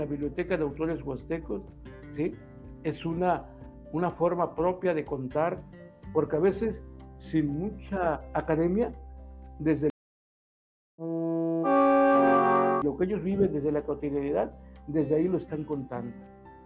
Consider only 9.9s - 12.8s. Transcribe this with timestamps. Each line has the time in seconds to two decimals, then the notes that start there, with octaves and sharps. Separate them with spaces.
11.00 E3
11.65 C#4 G4
12.12 C#3 F#3 A#3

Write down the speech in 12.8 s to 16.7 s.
lo que ellos viven, desde la cotidianidad, desde ahí lo están contando.